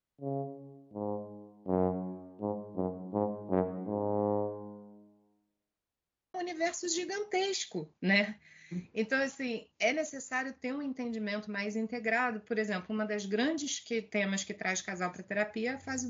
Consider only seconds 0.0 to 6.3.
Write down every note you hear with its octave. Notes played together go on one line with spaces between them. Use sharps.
C#3
G#2
F#2
G#2
F#2
G#2
F#2
G#2